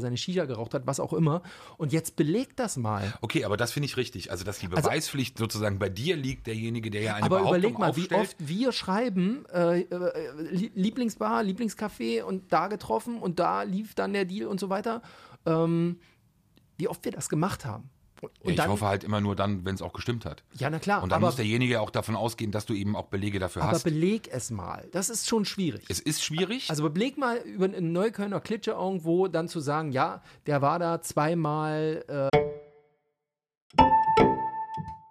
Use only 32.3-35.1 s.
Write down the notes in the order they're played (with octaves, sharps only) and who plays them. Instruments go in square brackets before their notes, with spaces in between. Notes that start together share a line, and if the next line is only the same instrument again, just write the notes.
[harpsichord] D3
[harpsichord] C4 [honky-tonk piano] A5
[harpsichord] C2 A4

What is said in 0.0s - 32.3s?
seine Shisha geraucht hat, was auch immer. Und jetzt belegt das mal. Okay, aber das finde ich richtig. Also, dass die Beweispflicht sozusagen bei dir liegt, derjenige, der ja eine Aber Behauptung überleg mal, wie aufstellt. oft wir schreiben, äh, äh, Lie- Lieblingsbar, Lieblingscafé und da getroffen und da lief dann der Deal und so weiter. Ähm, wie oft wir das gemacht haben. Und, ich dann, hoffe halt immer nur dann, wenn es auch gestimmt hat. ja, na klar, Und dann aber, muss derjenige auch davon ausgehen, dass du eben auch Belege dafür aber hast. beleg es mal. Das ist schon schwierig. Es ist schwierig. Also beleg mal über eine Neuköllner Klitsche irgendwo dann zu sagen, ja, der war da zweimal äh,